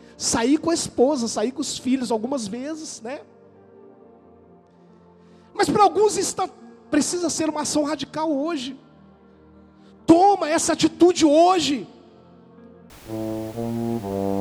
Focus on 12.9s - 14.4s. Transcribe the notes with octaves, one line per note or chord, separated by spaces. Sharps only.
A2
A#2
G2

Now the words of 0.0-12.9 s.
Sair com a esposa, sair com os filhos algumas vezes, né? Mas para alguns está, precisa ser uma ação radical hoje. Toma essa atitude hoje.